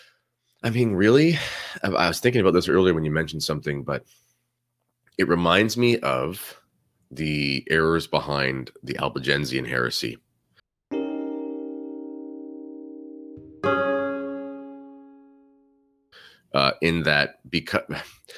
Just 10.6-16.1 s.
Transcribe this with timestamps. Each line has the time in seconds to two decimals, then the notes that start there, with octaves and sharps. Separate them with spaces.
10.91 C#4 D#4 G4 A#4
13.64 C#4 G#4